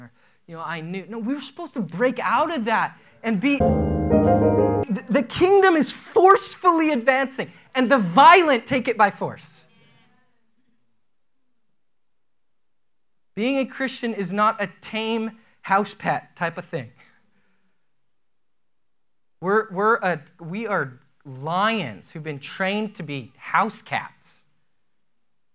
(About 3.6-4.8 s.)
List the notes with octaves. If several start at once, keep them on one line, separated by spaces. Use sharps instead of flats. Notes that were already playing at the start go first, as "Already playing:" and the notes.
Already playing: F1 D#2 D#3 G#3 C5 F5
A#1 G#2 G#3 A#4 D#5
C5 F5
A#4 D#5
G#4 C5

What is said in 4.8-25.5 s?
The kingdom is forcefully advancing, and the violent take it by force. Being a Christian is not a tame house pet type of thing. We're, we're a, we are lions who've been trained to be house cats.